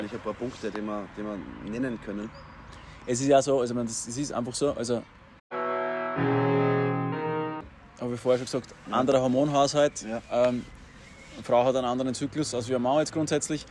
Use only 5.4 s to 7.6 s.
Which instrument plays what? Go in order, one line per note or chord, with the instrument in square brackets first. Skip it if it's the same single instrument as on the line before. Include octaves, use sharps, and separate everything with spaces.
[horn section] B2 E3 F#3
[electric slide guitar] B2 E3 C#4 [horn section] F#3 G#3 C4
[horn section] D#3 [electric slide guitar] A#4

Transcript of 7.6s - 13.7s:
habe ich vorher schon gesagt, anderer Hormonhaushalt. Ja. Ähm, eine Frau hat einen anderen Zyklus als wir ein Mann jetzt grundsätzlich.